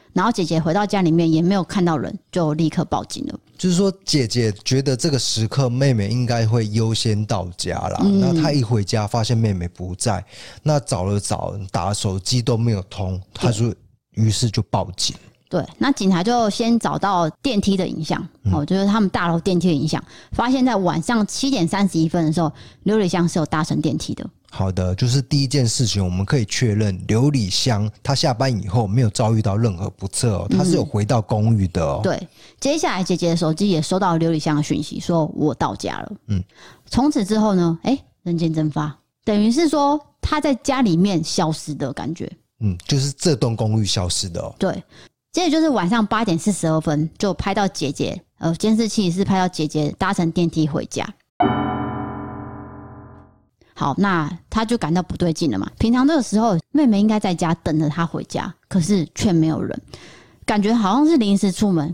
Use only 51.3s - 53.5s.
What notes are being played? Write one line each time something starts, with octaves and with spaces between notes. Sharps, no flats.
F1 A#1 F#5